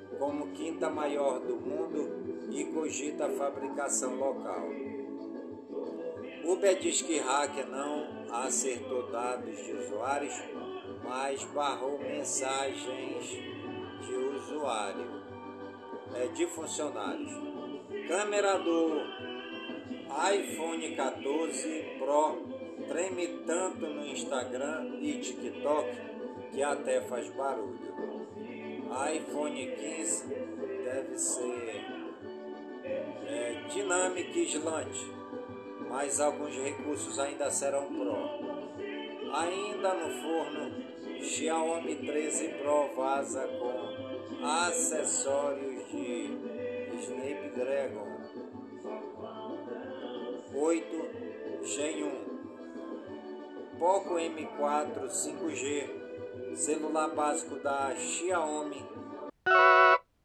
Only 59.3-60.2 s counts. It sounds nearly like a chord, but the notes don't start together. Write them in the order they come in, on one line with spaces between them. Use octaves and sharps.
F#4 E5 C#5 B4